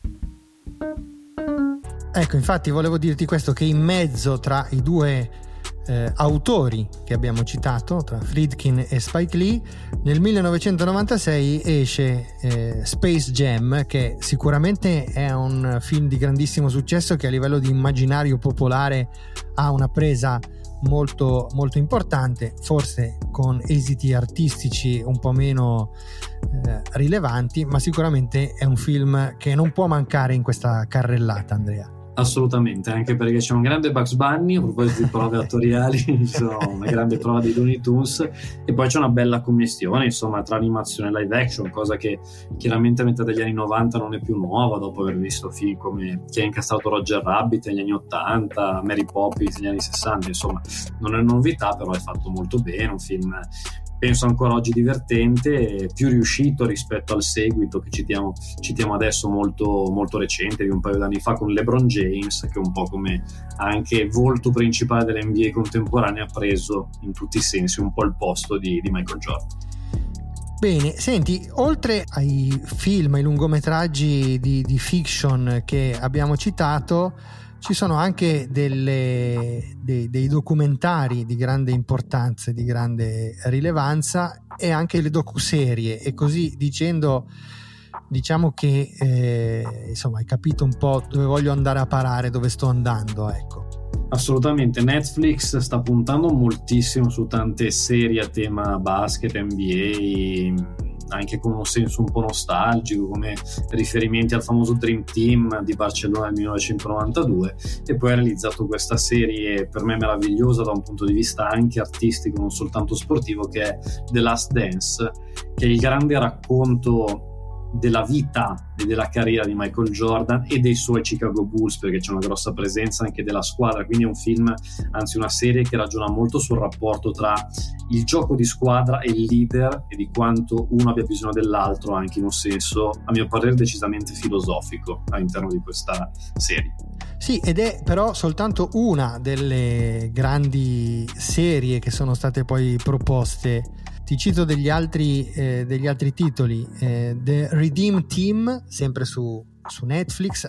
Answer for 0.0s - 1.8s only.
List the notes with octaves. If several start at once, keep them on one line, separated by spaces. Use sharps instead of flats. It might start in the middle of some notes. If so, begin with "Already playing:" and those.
D#4
D#4
D4
D#4
D4
D#4
D4
C#4